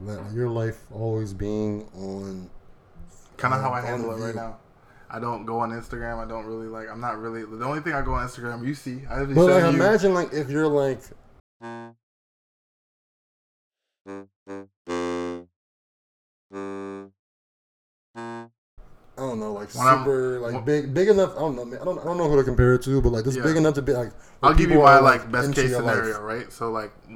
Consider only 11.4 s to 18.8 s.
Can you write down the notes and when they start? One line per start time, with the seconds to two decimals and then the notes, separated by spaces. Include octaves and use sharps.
11.62 A#2
14.07 G2
14.48 G2
14.89 F2
16.53 G2
18.16 A#2